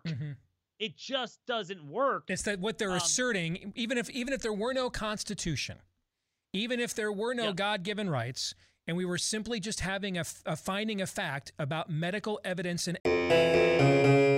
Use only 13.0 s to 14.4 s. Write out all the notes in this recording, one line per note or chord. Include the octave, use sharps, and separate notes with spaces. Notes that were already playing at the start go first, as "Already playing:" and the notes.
F2
E3
F2
C#3
C#3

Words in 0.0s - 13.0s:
Mm-hmm. It just doesn't work. It's that what they're um, asserting, even if even if there were no constitution, even if there were no yep. God given rights, and we were simply just having a, a, finding a fact about medical evidence and